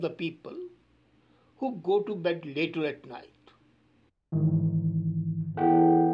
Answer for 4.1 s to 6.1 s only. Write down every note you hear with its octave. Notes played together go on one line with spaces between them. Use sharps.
G#2 D#3 E3
E2 A4 F#5 G5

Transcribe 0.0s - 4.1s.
the people who go to bed later at night.